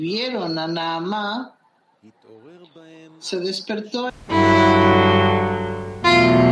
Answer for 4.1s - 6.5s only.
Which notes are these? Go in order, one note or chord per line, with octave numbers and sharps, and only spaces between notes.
G2 D3 F#3 E4
E2 B2 F#3 A3 F4